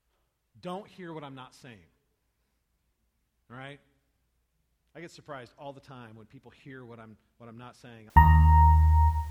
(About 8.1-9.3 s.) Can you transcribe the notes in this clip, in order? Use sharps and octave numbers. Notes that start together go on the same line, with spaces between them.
D#2 A#5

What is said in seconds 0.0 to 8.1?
don't hear what I'm not saying. All right? I get surprised all the time when people hear what I'm, what I'm not saying.